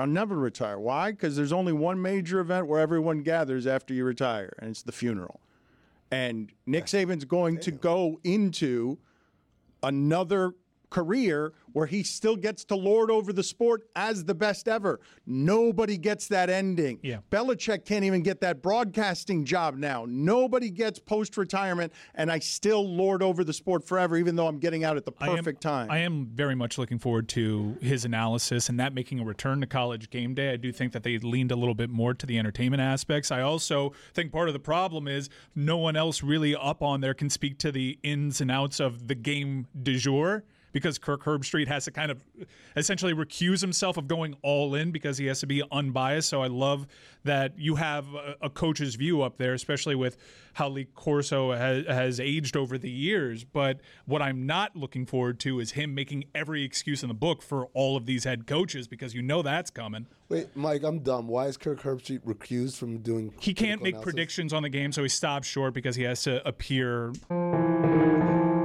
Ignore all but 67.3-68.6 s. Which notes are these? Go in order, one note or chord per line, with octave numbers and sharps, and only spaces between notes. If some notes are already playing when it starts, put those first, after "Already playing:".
Already playing: F3
E3
E3
D#3
E3
E3
F3
E3